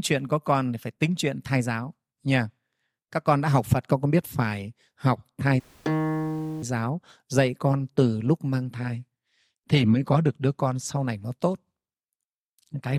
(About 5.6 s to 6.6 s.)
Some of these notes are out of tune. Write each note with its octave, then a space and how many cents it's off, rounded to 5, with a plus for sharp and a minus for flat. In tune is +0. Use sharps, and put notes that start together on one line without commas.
D#3 +10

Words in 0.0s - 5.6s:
chuyện có con thì phải tính chuyện thai giáo nha các con đã học phật các con biết phải học thai